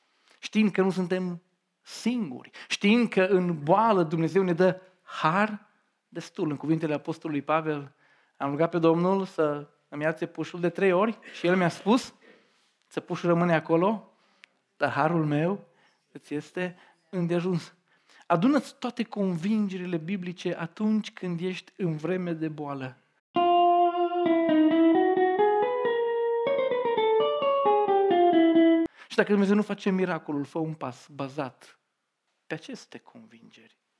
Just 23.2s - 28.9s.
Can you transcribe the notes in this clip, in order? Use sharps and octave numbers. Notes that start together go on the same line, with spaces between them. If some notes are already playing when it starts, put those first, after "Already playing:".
F4
E4
D#4
E4
F#4
F#4
G#4
B4
A#4
C#5
C5
B4
A#4
A4
D5
C#5
G#4
G4
F4
E4
E4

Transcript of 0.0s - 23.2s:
Știind că nu suntem singuri. Știind că în boală Dumnezeu ne dă har destul. În cuvintele Apostolului Pavel am rugat pe Domnul să îmi ia pușul de trei ori și el mi-a spus să pușul rămâne acolo, dar harul meu îți este îndeajuns. Adună-ți toate convingerile biblice atunci când ești în vreme de boală.